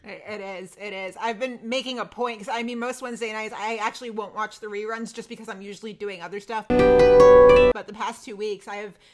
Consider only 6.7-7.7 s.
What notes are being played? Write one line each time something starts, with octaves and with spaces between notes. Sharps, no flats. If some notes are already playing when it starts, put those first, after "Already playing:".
Already playing: B2 F#3 B3 D4
G4
B4
C#5
D5
E5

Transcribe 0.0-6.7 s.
It it is. It is. I've been making a point because I mean, most Wednesday nights I actually won't watch the reruns just because I'm usually doing other stuff.